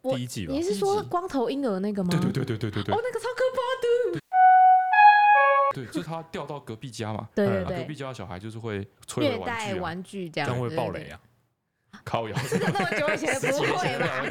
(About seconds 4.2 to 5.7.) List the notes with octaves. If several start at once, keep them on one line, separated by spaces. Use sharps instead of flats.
F#5
G#5
C#5